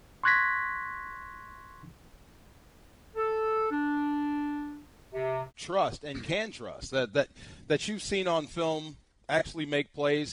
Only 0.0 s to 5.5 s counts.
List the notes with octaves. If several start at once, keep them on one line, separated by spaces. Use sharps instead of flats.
C6 C#6 F#6 G#6 A#6 B6
A4
D4
C3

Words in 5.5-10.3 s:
trust and can trust that that that you've seen on film actually make plays